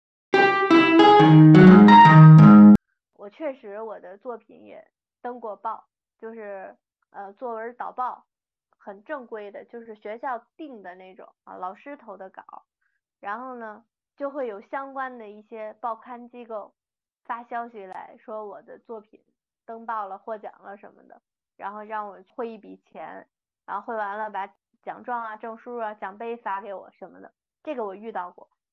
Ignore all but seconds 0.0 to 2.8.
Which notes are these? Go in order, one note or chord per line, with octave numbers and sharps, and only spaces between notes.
G4
E4
G#4
D#3
F#3
G#2
A#5
D#3
G#2